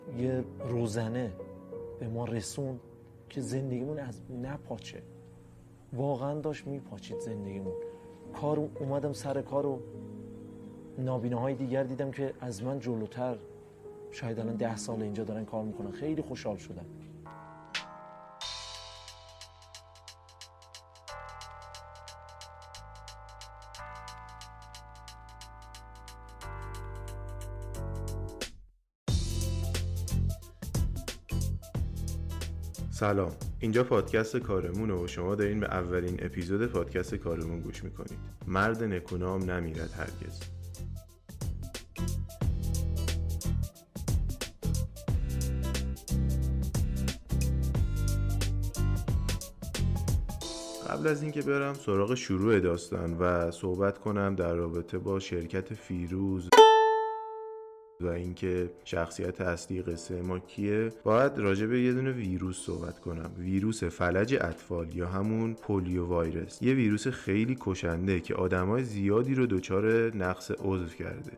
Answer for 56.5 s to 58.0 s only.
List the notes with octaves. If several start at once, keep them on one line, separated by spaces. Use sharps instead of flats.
B4
A4